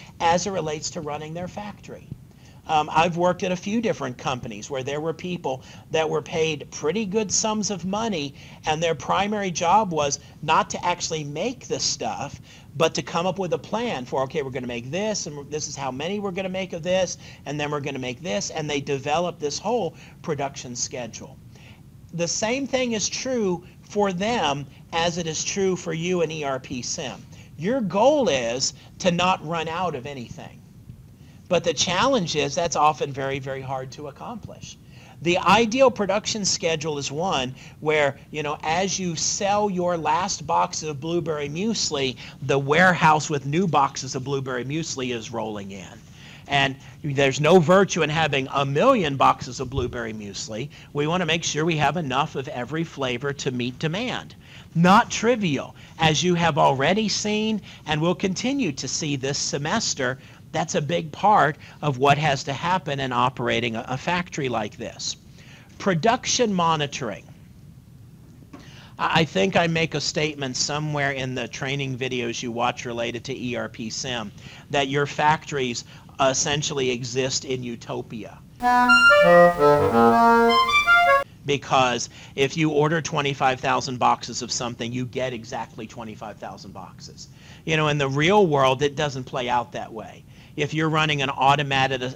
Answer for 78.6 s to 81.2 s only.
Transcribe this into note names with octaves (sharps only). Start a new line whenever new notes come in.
B3
F6
D5
F3
D3
G2
A#2
A#3
C6
D6
F5
C#5